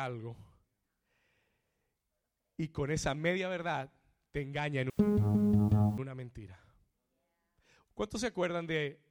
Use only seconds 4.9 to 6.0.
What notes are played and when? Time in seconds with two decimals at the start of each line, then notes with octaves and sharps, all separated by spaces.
4.99 G#3
5.17 G#2
5.34 G#3
5.53 G#2
5.71 G#2